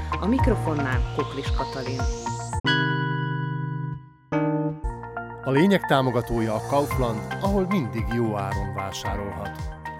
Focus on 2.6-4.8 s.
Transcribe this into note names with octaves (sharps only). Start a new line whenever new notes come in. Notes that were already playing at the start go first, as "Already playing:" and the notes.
C3 D#3 B5 F#6 G#6
D#3 D4